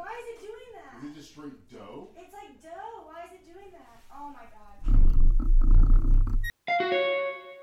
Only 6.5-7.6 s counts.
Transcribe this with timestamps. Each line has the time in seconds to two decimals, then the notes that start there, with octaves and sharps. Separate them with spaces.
6.68 F5
6.80 F#4
6.92 C#5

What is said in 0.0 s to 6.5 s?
Why is it doing that? Is it just straight dough? It's like dough. Why is it doing that? Oh my god.